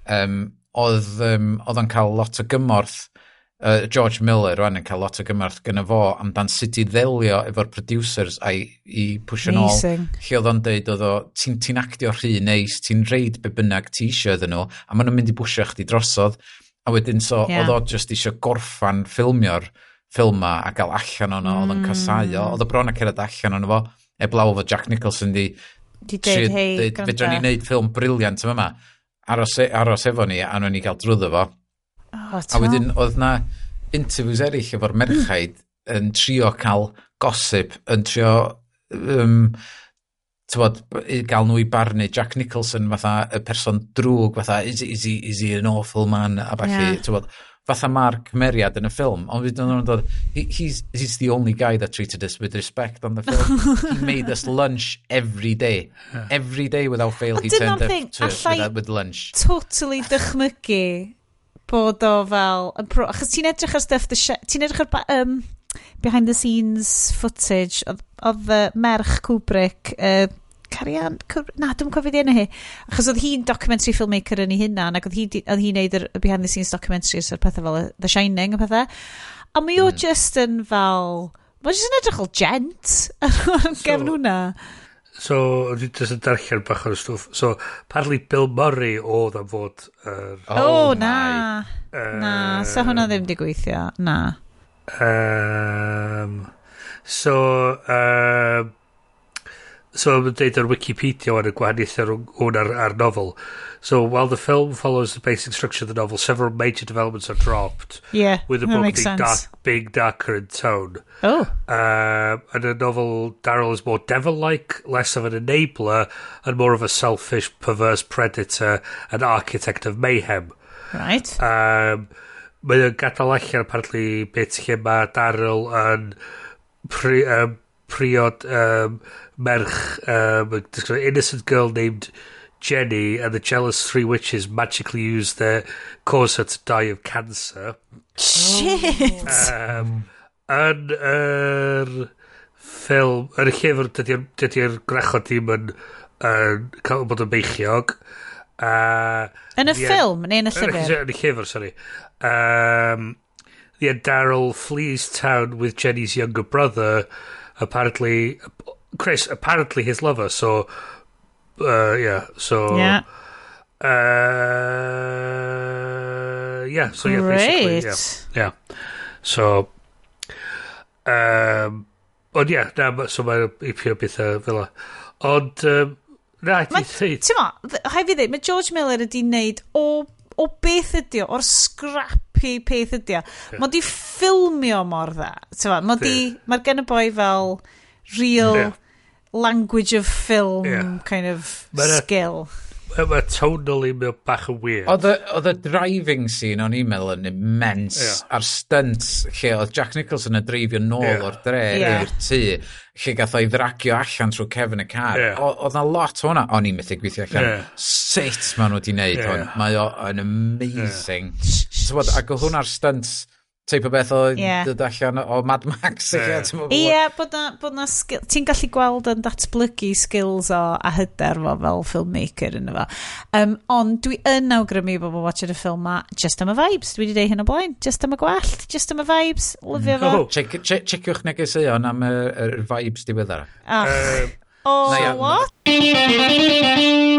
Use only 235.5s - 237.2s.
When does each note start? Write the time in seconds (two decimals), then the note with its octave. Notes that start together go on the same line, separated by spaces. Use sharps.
235.67 D4
235.81 D4
235.95 C4
236.08 A#3
236.18 C4
236.29 D4
236.39 D#4
236.49 D4
236.63 C4
236.76 D4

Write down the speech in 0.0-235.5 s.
Um, oedd um, oedd o'n cael lot o gymorth uh, George Miller rwan yn cael lot o gymorth gyda fo amdan sut i ddelio efo'r producers a'i i pwysio nôl lle oedd o'n deud oedd o ti'n ti actio rhy neis ti'n reid be bynnag ti eisiau iddyn nhw a maen nhw'n mynd i bwysio chdi drosodd a wedyn so yeah. oedd o just eisiau gorffan ffilmio'r ffilma a gael allan o'no, mm. oedd yn hmm. casau o, oedd y bron a cerdd allan o'no fo, eblaw fod Jack Nicholson di... Di deud, hei, Fedra ni wneud ffilm briliant yma yma, aros, e, aros efo ni, a nhw'n ni gael drwyddo fo. Oh, a wedyn, oedd na interviews eraill efo'r merchaid yn trio cael gosip, yn trio... Um, tywod, gael nhw i barnu Jack Nicholson fatha y person drwg fatha is, is, he, is he an awful man a falle yeah. tywod fatha mae'r cymeriad yn y ffilm, ond fydd nhw'n dod, he's, he's the only guy that treated us with respect on the film. he made us lunch every day. Every day without fail, he turned up to to, with, with lunch. totally dychmygu bod o fel... Achos ti'n edrych ar stuff... Ti'n edrych ar um, behind the scenes footage oedd the merch Kubrick uh, Carian... Na, dwi'n cofio di enw hi. Achos oedd hi'n documentary filmmaker yn ei hunan, ac oedd hi'n hi, hi neud y behind the scenes documentaries o'r pethau fel The Shining a pethau. A mi o hmm. just yn fel... Mae'n just yn edrych o gent ar gefn hwnna. So, dwi i jyst yn darllen bach o'r stwff. So, parli Bill Murray oedd am fod... Er, oh, oh, na. Uh, na, sa hwnna ddim di gweithio. Na. Um, so, um, so mae'n deud ar Wikipedia o'n y gwahaniaeth hwn ar, ar novel. So, while the film follows the basic structure of the novel, several major developments are dropped. Yeah, with the book being dark, being darker in tone. Oh. Um, and the novel, Daryl is more devil-like, less of an enabler, and more of a selfish, perverse predator and architect of mayhem. Right. Um, mae o'n gadael allan apparently bit lle mae Daryl yn pri, um, priod um, merch um, innocent girl named Jenny and the jealous three witches magically use their cause her to die of cancer. Shit. Um, yn yr ffilm, yn y llyfr, dydy'r dydy gwrachod ddim yn, yn cael bod yn beichiog. Uh, Yn y ffilm neu yn y llyfr? Yn y llyfr, sorry. Um, end Daryl flees town with Jenny's younger brother, apparently, Chris, apparently his lover, so, uh, yeah, so, Yeah. uh, yeah, so yeah, basically, yeah, yeah. So, um, ond yeah, na, ma- so mae'n eipio bethau fel la. Ond, um, na, Ma- di dweud, Ti'n mo, rhaid fi ddweud, mae George Miller wedi wneud o, o beth ydi o, o'r creepy peth ydi o. Mae di ffilmio mor dda. Mae yeah. ma gen y boi fel real yeah. language of film yeah. kind of ma skill. Mae tonally mae bach yn weird. Oedd y driving scene o'n e-mail yn immens yeah. a'r stunt lle oedd Jack Nicholson yn dreifio nôl yeah. o'r dre yeah. i'r tŷ lle gath o'i ddragio allan trwy cefn y car. Yeah. Oedd na lot hwnna. O'n i'n methu gweithio allan. Yeah. Sut maen nhw wedi wneud yeah. hwn? Mae o'n amazing. Yeah. Ac oedd hwnna'r stunts teip o beth oedd yeah. dod allan o Mad Max. Ie, yeah. yeah, bod na, bod na skill, ti'n gallu gweld yn datblygu skills o a hyder fo fel filmmaker yn efo. Um, ond dwi yn awgrymu bod bod watching y ffilm ma just am y vibes. Dwi wedi dweud hyn o blaen. Just am y gwallt. Just am y vibes. Lyfio fo. Oh. Checiwch che, che, negeseuon am y, y vibes diweddar. Ach. Uh, Oh, neu, what?